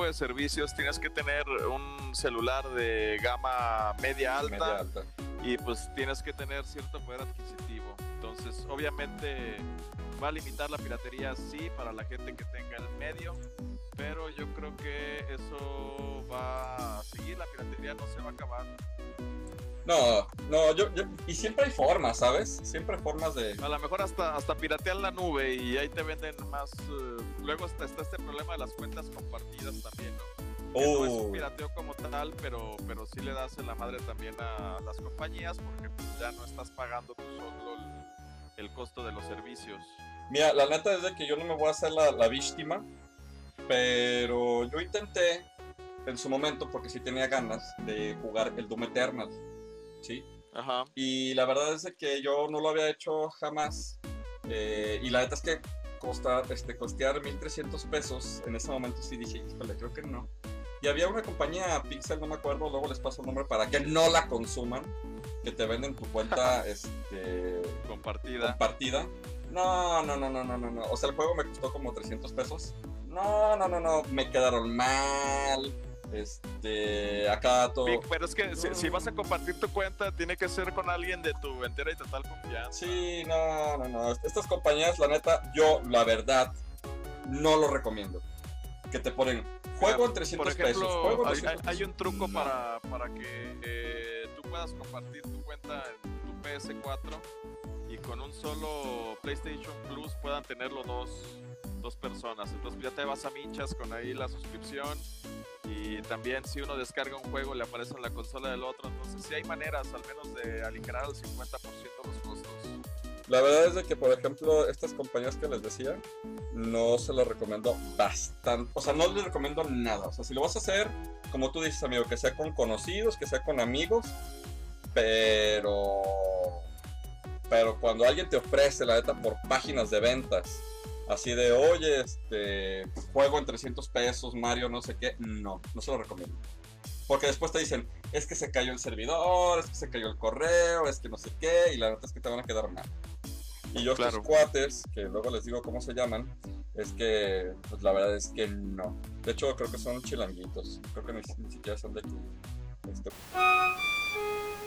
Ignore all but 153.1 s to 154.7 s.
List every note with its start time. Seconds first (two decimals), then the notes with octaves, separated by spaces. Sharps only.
153.34 F#4 D#6
153.78 D6
154.13 G#4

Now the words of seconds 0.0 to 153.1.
de servicios tienes que tener un celular de gama media alta, Media alta. y pues tienes que tener cierto poder adquisitivo. Entonces, obviamente va a limitar la piratería sí para la gente que tenga el medio, pero yo creo que eso va a seguir, la piratería no se va a acabar. No, no, yo, yo- y siempre hay formas, ¿sabes? Siempre hay formas de... A lo mejor hasta, hasta piratear la nube y ahí te venden más. eh, luego está, está este problema de las cuentas compartidas también, ¿no? Que no es un Uh, pirateo como tal, pero, pero sí le das en la madre también a las compañías porque ya no estás pagando tú solo el, costo de los servicios. Mira, la neta es de que yo no me voy a hacer la, la víctima, pero yo intenté en su momento, porque sí tenía ganas, de jugar el Doom Eternal, ¿sí? Ajá. Y la verdad es de que yo no lo había hecho jamás, eh, y la neta es que costa, este, costear 1300 pesos, en ese momento sí dije, híjole, creo que no. Y había una compañía, Pixel, no me acuerdo, luego les paso el nombre para que no la consuman, que te venden tu cuenta, este Compartida. compartida. No, no, no, no, no, no, no. O sea, el juego me costó como 300 pesos. No, no, no, no. Me quedaron mal. Este, acá todo. Vic, Pero es que si, si vas a compartir tu cuenta, tiene que ser con alguien de tu entera y total confianza. Sí, no, no, no. Estas compañías, la neta, yo, la verdad, no lo recomiendo. Que te ponen juego en 300 Por ejemplo, pesos. Juego en hay, 300 hay- hay un truco No. para, para que eh, tú puedas compartir tu cuenta en tu PS4 y con un solo PlayStation Plus puedan tenerlo dos, dos personas. Entonces ya te vas a minchas con ahí la suscripción y también si uno descarga un juego le aparece en la consola del otro. Entonces sí hay maneras al menos de aligerar al 50% los costos. La verdad es que, por ejemplo, estas compañías que les decía, no se las recomiendo bastante. O sea, no les recomiendo nada. O sea, si lo vas a hacer, como tú dices, amigo, que sea con conocidos, que sea con amigos, pero. Pero cuando alguien te ofrece, la neta, por páginas de ventas, así de, oye, este, juego en 300 pesos, Mario, no sé qué, no, no se lo recomiendo. Porque después te dicen, es que se cayó el servidor, es que se cayó el correo, es que no sé qué, y la neta es que te van a quedar mal. Y yo Claro. estos cuates, que luego les digo cómo se llaman, es que, pues la verdad es que no. De hecho, creo que son chilanguitos, creo que ni, ni siquiera son de aquí. Este,